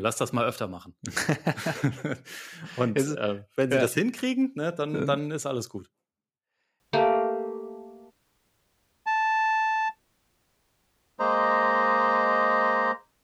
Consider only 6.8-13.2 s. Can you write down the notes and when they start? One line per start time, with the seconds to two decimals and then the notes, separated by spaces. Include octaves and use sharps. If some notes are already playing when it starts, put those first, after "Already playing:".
6.93 A3 A#3 G4
9.07 A5
11.20 G#3 A#3 C5 D#5 A#5